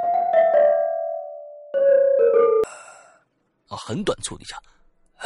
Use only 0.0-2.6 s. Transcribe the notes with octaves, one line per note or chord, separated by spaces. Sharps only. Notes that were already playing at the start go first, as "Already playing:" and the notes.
Already playing: F5
F#5
E5
D5
C#5
C5
A#4
A4